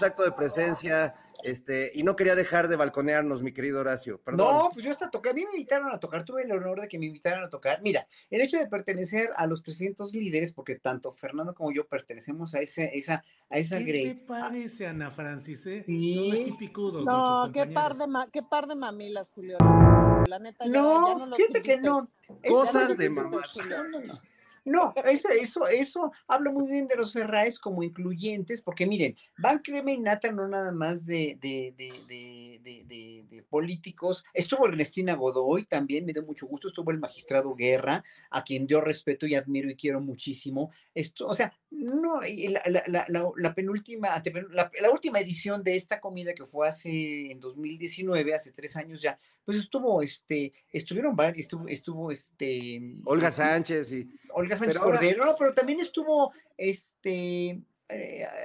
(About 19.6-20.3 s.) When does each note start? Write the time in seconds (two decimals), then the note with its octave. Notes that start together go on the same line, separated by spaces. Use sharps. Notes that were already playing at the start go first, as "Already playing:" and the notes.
Already playing: A#1 A2 E3 G#4
19.80 A#1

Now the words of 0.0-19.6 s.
acto de presencia, Este, y no quería dejar de balconearnos, mi querido Horacio. Perdón. No, pues yo hasta toqué, a mí me invitaron a tocar, tuve el honor de que me invitaran a tocar. Mira, el hecho de pertenecer a los 300 líderes, porque tanto Fernando como yo pertenecemos a ese, esa, a esa ¿Qué grey. te parece, Ana Francis? eh? Sí. Son aquí picudos No, qué par, de ma- qué par de mamilas, Julio.